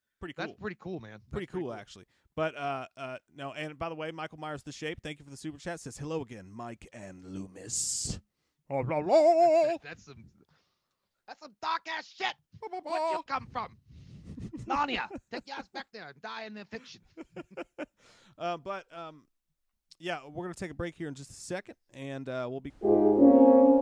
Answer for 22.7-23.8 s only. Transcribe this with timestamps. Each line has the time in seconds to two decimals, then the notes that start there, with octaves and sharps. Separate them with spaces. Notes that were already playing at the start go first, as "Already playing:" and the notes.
22.82 G#2 G#3 F4 G4 G#4
23.17 A#3 C4 C#4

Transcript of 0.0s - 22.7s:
pretty cool. That's pretty cool, man. That's pretty cool, actually. But uh, uh, no, and by the way, Michael Myers the Shape, thank you for the super chat. Says hello again, Mike and Loomis. Oh, blah, blah. That's some, that's some dark ass shit. Where'd you come from? Narnia, take your ass back there and die in the fiction. uh, but um, yeah, we're gonna take a break here in just a second, and uh, we'll be